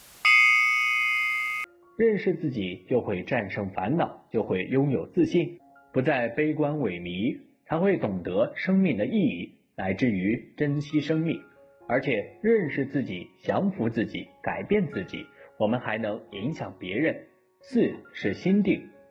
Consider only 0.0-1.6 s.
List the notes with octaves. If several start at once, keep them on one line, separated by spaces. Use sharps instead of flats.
D#6 C7 C#7 D#7 E7 F#7